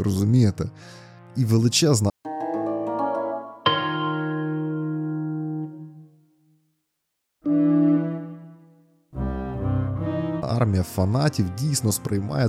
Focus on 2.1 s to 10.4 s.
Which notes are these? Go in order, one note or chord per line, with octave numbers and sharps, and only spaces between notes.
D#3
E3
A2
D5
A#3
C#4
E4
D#3 F4 A#4 C#5 C6
E3 D4
C2 G3
G2 C3
E3 D#4